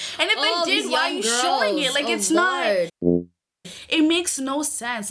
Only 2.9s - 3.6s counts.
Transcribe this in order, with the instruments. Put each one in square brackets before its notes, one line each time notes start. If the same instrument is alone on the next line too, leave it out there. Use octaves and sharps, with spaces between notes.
[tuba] F2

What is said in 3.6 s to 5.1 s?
it makes no sense.